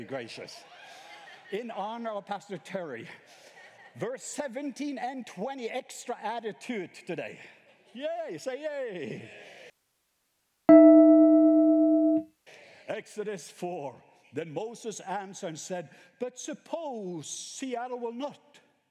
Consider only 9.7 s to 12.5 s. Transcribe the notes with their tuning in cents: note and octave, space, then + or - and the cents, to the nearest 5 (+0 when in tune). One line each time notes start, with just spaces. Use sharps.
D#4 +0 E5 +0